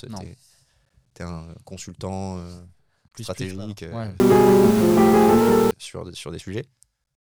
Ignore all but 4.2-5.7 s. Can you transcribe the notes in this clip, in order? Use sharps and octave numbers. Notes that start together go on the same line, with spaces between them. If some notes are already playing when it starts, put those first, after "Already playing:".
Already playing: B2 G3
B2 G#4
G3
A2
F3
A2 G4
F3 G#4
A#2 A4
A#4
G3 A4